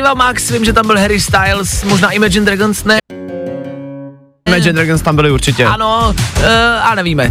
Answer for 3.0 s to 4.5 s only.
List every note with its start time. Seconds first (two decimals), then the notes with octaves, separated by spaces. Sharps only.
3.10 F#2
3.28 F3
3.46 C#3
3.64 C#3